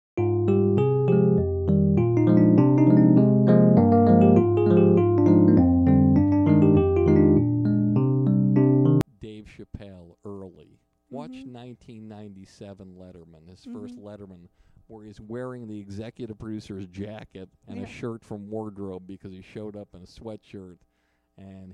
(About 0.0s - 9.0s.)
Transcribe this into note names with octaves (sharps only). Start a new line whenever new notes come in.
G#2 F4
G3 G4
C3 G#4
F3 G#3 G4
F2
D#3 G3
A#2 F4
D#4
F3 G#3
D4
C3 D4
D#4
F3 G#3
C4
C3 G#3
F3 G#3 A#3
G2 A#3
A#3
F3 G#3
G4
G#2 F4
G#4
F3 G#3
G4
G#2 F4
D4
F3 G#3 D#4
A#3
F2 C4
D3 G3 C4
G2 D4
D4
D#3 G#3 D#4
G4
F2 G4
F4
D#3 G#3 D#4
D4
A#2
G#3
C3
G3
C3 D4
D#3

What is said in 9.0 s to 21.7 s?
Dave Chappelle early. Watch Mhm. 1997 Letterman, his first Mhm. Letterman, where he's wearing the executive producer's jacket and Yeah. a shirt from wardrobe because he showed up in a sweatshirt and